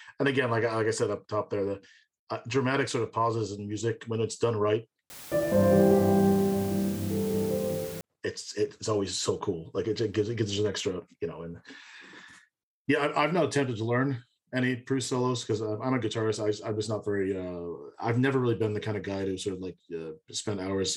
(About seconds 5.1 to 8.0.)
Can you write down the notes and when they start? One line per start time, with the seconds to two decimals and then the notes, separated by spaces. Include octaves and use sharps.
5.32 E3 D5
5.52 G2 C5
5.71 E3 G4
5.91 G2 G4
6.12 G2
6.31 G3
6.51 G2
6.70 E3
6.91 G2
7.10 E3 A4
7.30 G2 A4
7.50 E3 C5
7.69 E3